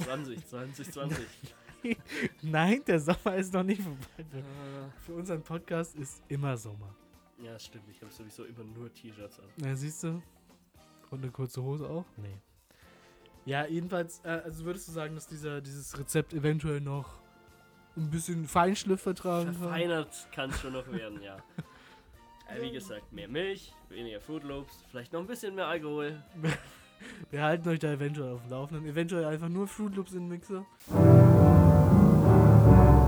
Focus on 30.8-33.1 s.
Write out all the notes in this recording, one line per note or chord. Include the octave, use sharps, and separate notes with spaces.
E2 G2 B2 D3 E3 G3
G1 C2 F2 D3 D#3
A#1 F#2 A#2 D#3 G#3
D#2 A2 D3 D#3 F#3 G3
C2 F#2 D3 F#3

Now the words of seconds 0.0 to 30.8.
20, 2020. Nein, der Sommer ist noch nicht vorbei. Für, Äh, für unseren Podcast ist immer Sommer. ja, stimmt. Ich habe sowieso immer nur T-Shirts an. Na, siehst du? Und eine kurze Hose auch? Nee. Ja, jedenfalls, äh, also würdest du sagen, dass dieser, dieses Rezept eventuell noch ein bisschen Feinschliff vertragen kann? Verfeinert kann es schon noch werden, ja. Äh, wie gesagt, mehr Milch, weniger Fruit Loops, vielleicht noch ein bisschen mehr Alkohol. Wir halten euch da eventuell auf dem Laufenden. Eventuell einfach nur Fruit Loops in den Mixer.